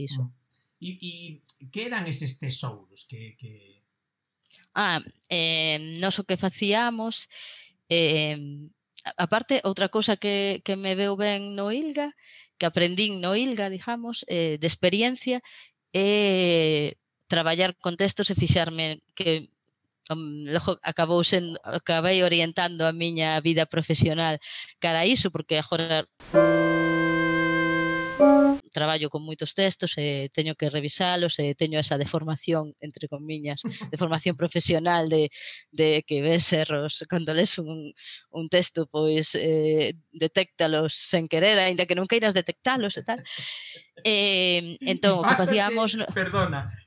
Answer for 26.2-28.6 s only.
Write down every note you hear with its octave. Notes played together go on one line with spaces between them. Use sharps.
E3 F4 C5 D5
C#4 D5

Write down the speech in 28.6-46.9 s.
traballo con moitos textos e teño que revisalos e teño esa deformación entre comiñas, deformación profesional de, de que ves erros cando les un, un texto pois eh, detectalos sen querer, aínda que non queiras detectalos e tal. Eh, entón, o que facíamos... Perdona,